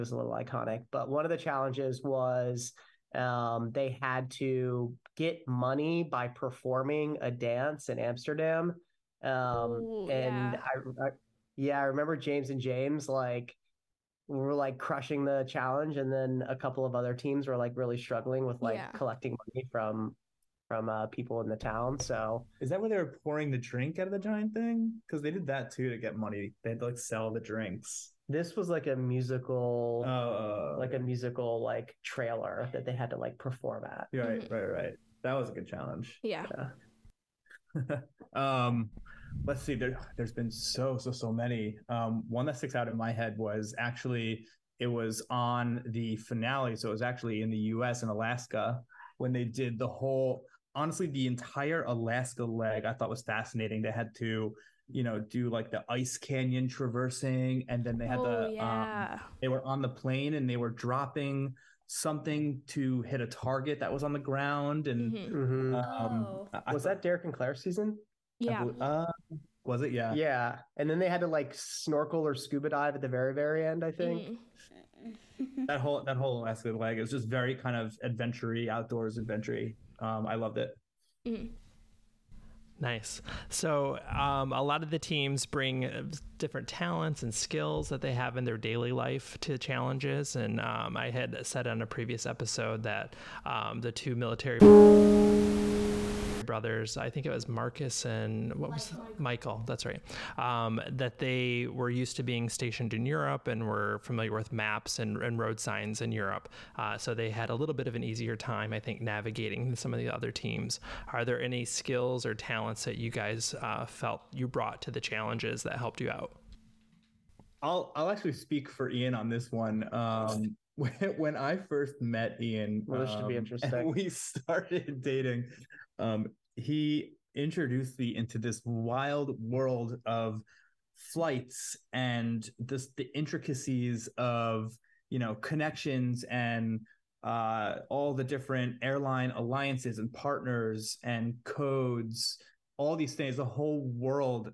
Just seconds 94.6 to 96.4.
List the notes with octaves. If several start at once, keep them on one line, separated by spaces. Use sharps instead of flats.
G#3 D4 G#4